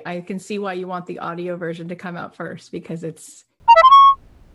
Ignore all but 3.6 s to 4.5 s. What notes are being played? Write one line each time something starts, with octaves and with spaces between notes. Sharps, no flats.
A#5
E5
C6
C#6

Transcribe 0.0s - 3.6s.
I can see why you want the audio version to come out first because it's